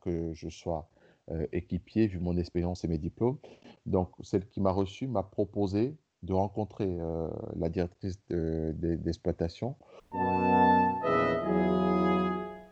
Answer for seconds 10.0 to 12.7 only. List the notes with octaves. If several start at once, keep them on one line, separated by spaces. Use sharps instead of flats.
F#2 B2 A5
A#1 E2 C#3 B4 D#5 E5
E2 F#3 E4 F4 G#4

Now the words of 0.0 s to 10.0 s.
que je sois euh, équipier vu mon expérience et mes diplômes. Donc, celle qui m'a reçu m'a proposé de rencontrer euh, la directrice d'exploitation